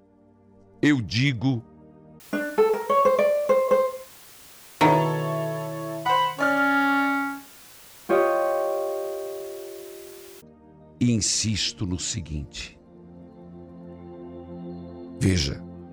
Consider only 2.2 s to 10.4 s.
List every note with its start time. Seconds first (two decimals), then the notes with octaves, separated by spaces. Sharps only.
2.33 D4
2.58 A4
2.73 A#4
2.89 C#5
3.05 C5
3.19 D5
3.49 C5
3.71 C5
4.81 B2 D#3 E4 A4 C#5
6.06 C5 F#5 B5
6.39 C#4 C#5 D5 F6
8.09 F4 G4 C#5 D#5